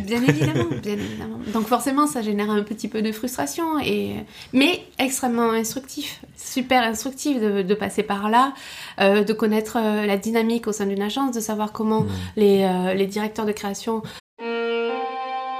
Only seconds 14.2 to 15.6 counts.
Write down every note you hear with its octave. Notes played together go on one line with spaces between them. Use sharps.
A#3
C4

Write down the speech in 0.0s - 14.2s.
Bien évidemment, bien évidemment. Donc forcément, ça génère un petit peu de frustration, et... mais extrêmement instructif. Super instructif de, de passer par là, euh, de connaître euh, la dynamique au sein d'une agence, de savoir comment mm. les, euh, les, directeurs de création